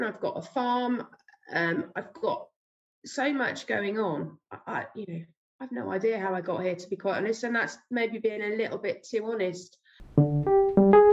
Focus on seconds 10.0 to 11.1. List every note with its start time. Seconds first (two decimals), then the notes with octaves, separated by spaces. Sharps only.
10.18 D3
10.47 G4
10.77 G3
10.93 G#4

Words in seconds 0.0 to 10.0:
I've got a farm. Um, I've got so much going on. I, I you know, I've no idea how I got here, to be quite honest. And that's maybe being a little bit too honest.